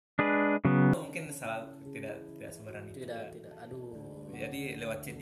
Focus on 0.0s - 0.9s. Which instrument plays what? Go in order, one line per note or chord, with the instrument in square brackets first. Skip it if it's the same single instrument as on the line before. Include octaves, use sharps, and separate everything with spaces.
[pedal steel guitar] G#3 D4 G#4 B4
C#3 F#3 B3